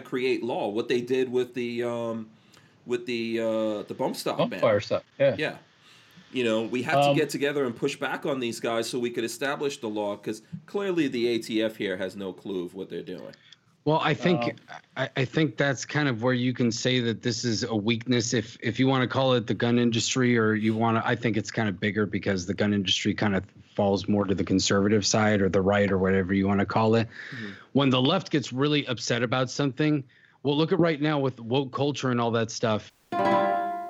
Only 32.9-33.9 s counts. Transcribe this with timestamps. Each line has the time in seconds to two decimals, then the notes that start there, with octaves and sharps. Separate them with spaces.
33.12 F4
33.19 G3
33.25 E4
33.31 F4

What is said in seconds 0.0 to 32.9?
create law, what they did with the um, with the uh, the bump stock ban. Bumpfire stuff. Yeah. Yeah. You know, we have to Um, get together and push back on these guys so we could establish the law because clearly the ATF here has no clue of what they're doing. Well, I think Um, I, I think that's kind of where you can say that this is a weakness. If if you want to call it the gun industry, or you want to, I think it's kind of bigger because the gun industry kind of falls more to the conservative side or the right or whatever you want to call it. When the left gets really upset about something, well, look at right now with woke culture and all that stuff